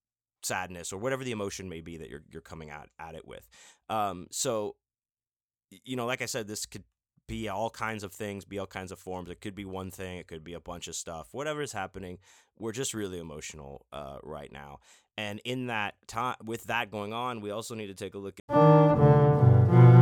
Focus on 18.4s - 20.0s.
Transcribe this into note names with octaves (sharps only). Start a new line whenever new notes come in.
D#3 D4
F1 D3
G2 B2
B2 F3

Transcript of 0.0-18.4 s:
sadness or whatever the emotion may be that you're you're coming at at it with. Um, so, you know, like I said, this could be all kinds of things, be all kinds of forms. It could be one thing, it could be a bunch of stuff. Whatever is happening, we're just really emotional uh, right now. And in that time, with that going on, we also need to take a look